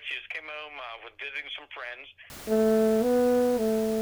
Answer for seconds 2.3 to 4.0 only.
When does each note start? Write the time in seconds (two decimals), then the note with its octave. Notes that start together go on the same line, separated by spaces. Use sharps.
2.48 A3
3.03 B3
3.58 A3